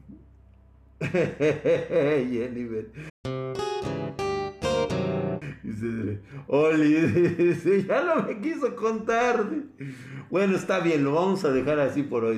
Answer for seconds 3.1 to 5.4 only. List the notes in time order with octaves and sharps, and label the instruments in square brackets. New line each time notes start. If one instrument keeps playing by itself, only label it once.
[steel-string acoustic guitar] C3
F#4 G#4
D2 G#2 C#3 E3
D2 G2 G4
D2 G2 D#3 A#3 A#4 C5
G2 C3 D#3 E3 F#3